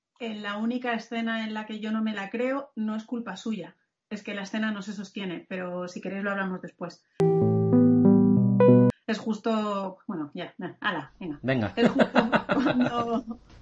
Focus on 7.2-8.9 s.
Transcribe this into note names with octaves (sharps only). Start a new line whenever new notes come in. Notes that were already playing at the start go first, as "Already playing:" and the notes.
Already playing: E3 G4
A2
B3
G3
B2
B4
B2